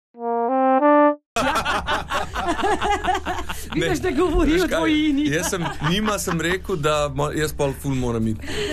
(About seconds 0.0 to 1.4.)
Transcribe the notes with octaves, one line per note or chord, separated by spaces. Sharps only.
A#3
C4
D4